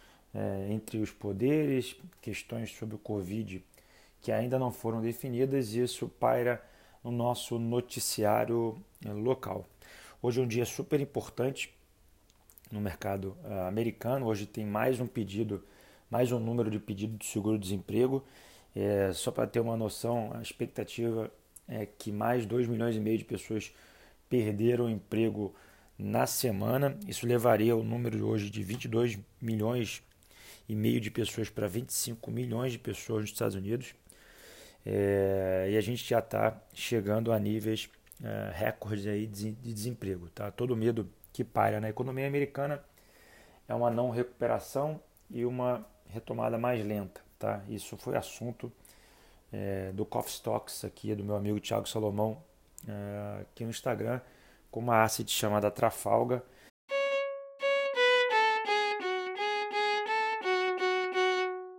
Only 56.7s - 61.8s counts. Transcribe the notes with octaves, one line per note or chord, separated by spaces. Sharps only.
C#5
C#5
B4
A4
G#4
F#4
G#4
G#4
A4
F#4
F#4
F#4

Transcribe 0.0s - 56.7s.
uh, entre os poderes, questões sobre o Covid que ainda não foram definidas, e isso paira no nosso noticiário uh, local. Hoje é um dia super importante no mercado americano. Hoje tem mais um pedido, mais um número de pedido de seguro-desemprego. É, só para ter uma noção, a expectativa é que mais 2 milhões e meio de pessoas perderam o emprego na semana. Isso levaria o número de hoje de 22 milhões e meio de pessoas para 25 milhões de pessoas nos Estados Unidos. É, e a gente já está chegando a níveis é, recordes aí de, de desemprego. Tá? Todo medo que paira na economia americana é uma não recuperação e uma retomada mais lenta. Tá? Isso foi assunto é, do Coffee Stocks aqui, do meu amigo Thiago Salomão, é, aqui no Instagram, com uma asset chamada Trafalga.